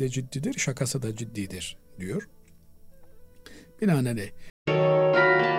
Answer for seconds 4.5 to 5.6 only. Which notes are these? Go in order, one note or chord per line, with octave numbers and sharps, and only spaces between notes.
D#3 F#3 A4 C#5
F4 F#4 A#4 B5
A#3 A5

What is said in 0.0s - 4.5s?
de ciddidir, şakası da ciddidir diyor. Binaenaleyh